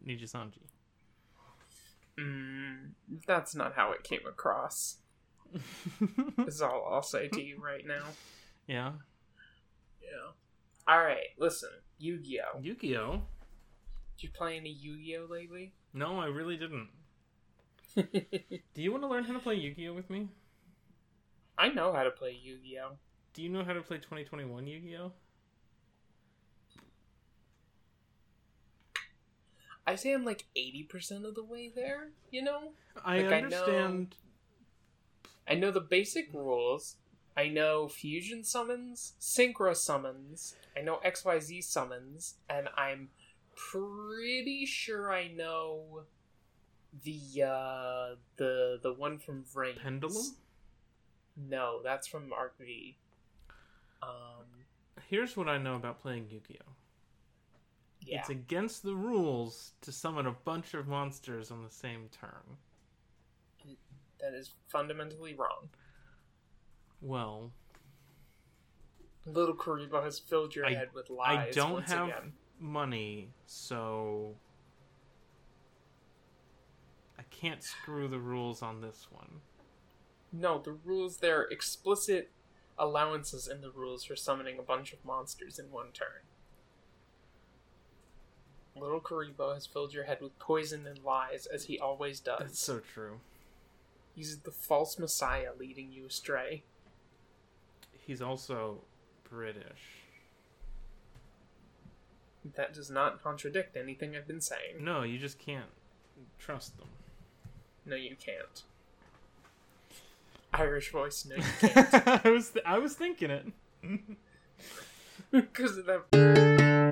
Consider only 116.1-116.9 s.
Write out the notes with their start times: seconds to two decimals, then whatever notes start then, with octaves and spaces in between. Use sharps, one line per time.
116.13 D3 G#4
116.35 A4
116.58 D3 A4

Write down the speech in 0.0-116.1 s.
Nijisanji. Mm, that's not how it came across. Is all I'll say to you right now. Yeah. Yeah. Alright, listen. Yu Gi Oh! Yu-Gi-Oh! Did you play any Yu Gi Oh lately? No, I really didn't. Do you want to learn how to play Yu-Gi-Oh with me? I know how to play Yu Gi Oh! Do you know how to play 2021 Yu-Gi-Oh? I say I'm like 80% of the way there, you know? I Like, I know- understand. I know the basic rules. I know fusion summons, synchro summons, I know XYZ summons, and I'm pretty sure I know the uh the the one from Vrains. Pendulum? No, that's from Arc V. Um Here's what I know about playing Yu-Gi-Oh! yeah. It's against the rules to summon a bunch of monsters on the same turn. That is fundamentally wrong. Well, Little Kuriboh has filled your I- head with lies. I don't have again. money, so I can't screw the rules on this one. No, the rules there are explicit allowances in the rules for summoning a bunch of monsters in one turn. Little Kuriboh has filled your head with poison and lies, as he always does. That's so true. He's the false messiah leading you astray. He's also British. That does not contradict anything I've been saying. No, you just can't trust them. No, you can't. Irish voice, no, you can't. I was th- I was thinking it. Because of that